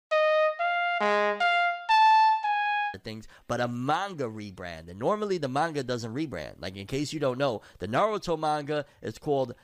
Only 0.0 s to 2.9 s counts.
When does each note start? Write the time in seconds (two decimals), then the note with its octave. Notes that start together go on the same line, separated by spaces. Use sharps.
0.12 D#5
0.60 F5
1.00 G#3
1.40 F5
1.89 A5
2.44 G#5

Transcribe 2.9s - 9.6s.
of things, but a manga rebrand. And normally the manga doesn't rebrand. Like in case you don't know, the Naruto manga is called